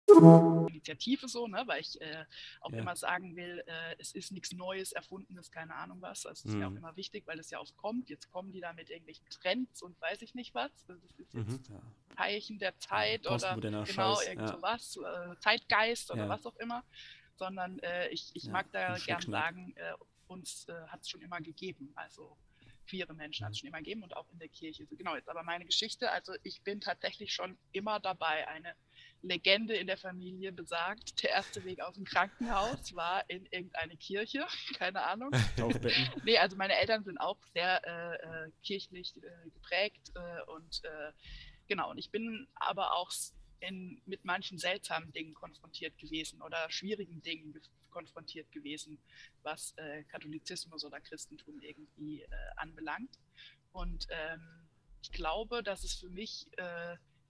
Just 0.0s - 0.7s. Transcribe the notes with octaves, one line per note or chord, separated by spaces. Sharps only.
G#4
E4
E3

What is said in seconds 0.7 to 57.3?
Initiative so, ne, weil ich äh, auch Ja. immer sagen will, äh, es ist nichts Neues, Erfundenes, keine Ahnung was. Das ist ja auch Mhm. immer wichtig, weil es ja oft kommt. Jetzt kommen die da mit irgendwelchen Trends und weiß ich nicht was. Das ist jetzt Mhm. Ja. Zeichen der Zeit oder postmoderner genau Scheiß, irgend ja. sowas, äh, Zeitgeist oder Ja. was auch immer, sondern äh, ich, ich Ja, mag da gern sagen, äh, uns äh, hat es schon immer gegeben, also queere Menschen hat es schon immer gegeben und auch in der Kirche. So, Genau, jetzt aber meine Geschichte, also ich bin tatsächlich schon immer dabei, eine Legende in der Familie besagt, der erste Weg aus dem Krankenhaus war in irgendeine Kirche, keine Ahnung. Taufbecken. Nee, also meine Eltern sind auch sehr äh, äh, kirchlich äh, geprägt äh, und äh, genau, und ich bin aber auch in, mit manchen seltsamen Dingen konfrontiert gewesen oder schwierigen Dingen ge- konfrontiert gewesen, was äh, Katholizismus oder Christentum irgendwie äh, anbelangt. Und ähm, ich glaube, dass es für mich äh,